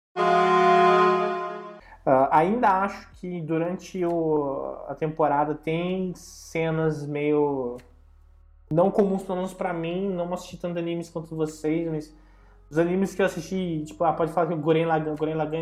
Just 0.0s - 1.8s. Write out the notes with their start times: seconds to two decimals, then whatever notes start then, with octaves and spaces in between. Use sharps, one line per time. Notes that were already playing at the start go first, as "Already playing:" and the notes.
0.17 F3 G#3 F4 F#4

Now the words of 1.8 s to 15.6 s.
Uh, ainda acho que durante o, a temporada tem cenas meio não comuns, pelo menos pra mim, não assisti tanto animes quanto vocês, mas os animes que eu assisti, tipo, ah, pode falar que o Guren Lagann, Guren Lagann